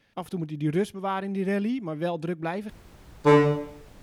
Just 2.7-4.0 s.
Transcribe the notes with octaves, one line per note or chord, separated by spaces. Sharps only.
D3